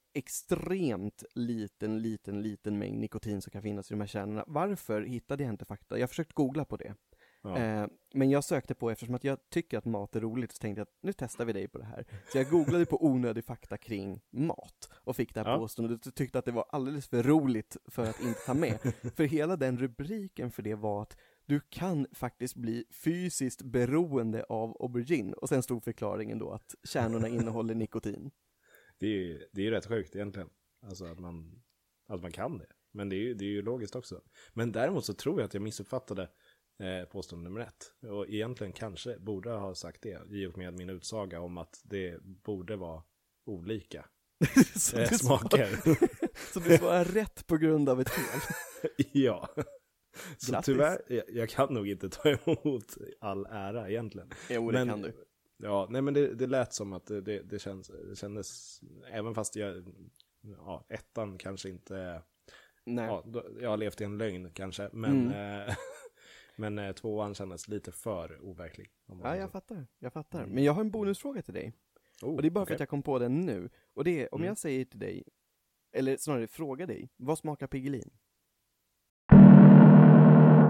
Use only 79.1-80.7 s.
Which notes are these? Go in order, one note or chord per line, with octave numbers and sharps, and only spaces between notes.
D3 D#3 G3 A#3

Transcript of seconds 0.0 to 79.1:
extremt liten, liten, liten mängd nikotin som kan finnas i de här kärnorna. Varför hittade jag inte fakta? Jag har försökt googla på det. Ja. Eh, men jag sökte på, eftersom att jag tycker att mat är roligt, så tänkte jag att nu testar vi dig på det här. Så jag googlade på onödig fakta kring mat och fick det här Ja. påståendet och tyckte att det var alldeles för roligt för att inte ta med. för hela den rubriken för det var att du kan faktiskt bli fysiskt beroende av aubergine och sen stod förklaringen då att kärnorna innehåller nikotin. Det är ju det är ju rätt sjukt egentligen. Alltså att man, att man kan det. Men det är, ju, det är ju logiskt också. Men däremot så tror jag att jag missuppfattade eh, påstående nummer ett. Och egentligen kanske borde ha sagt det. I och med min utsaga om att det borde vara olika så, eh, smaker. Så du svarar rätt på grund av ett fel. ja. Så Grattis. tyvärr, jag, jag kan nog inte ta emot all ära egentligen. Jo, det kan du. Ja, nej men det, det lät som att det, det, det, känns, det kändes, även fast jag, ja, ettan kanske inte, Nej. ja, då, jag har levt i en lögn kanske, men, Mm. eh, men eh, tvåan kändes lite för overklig. Ja, jag fattar. Jag fattar. Men jag har en bonusfråga till dig. Oh, Och det är bara för okej. att jag kom på den nu. Och det är, om Mm. jag säger till dig, eller snarare frågar dig, vad smakar Piggelin?